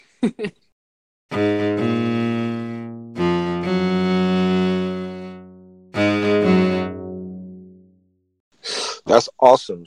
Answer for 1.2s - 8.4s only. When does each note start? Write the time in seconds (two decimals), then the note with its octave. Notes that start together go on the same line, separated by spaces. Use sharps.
1.31 G#2
1.78 A#2
3.17 F2 F3
3.64 F#2 F#3
5.95 G#2 G#3
6.42 F#2 F#3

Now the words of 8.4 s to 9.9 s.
That's awesome.